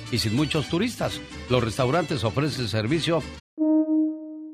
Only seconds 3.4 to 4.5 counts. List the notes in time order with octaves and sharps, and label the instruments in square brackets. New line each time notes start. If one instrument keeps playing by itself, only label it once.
[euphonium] D#4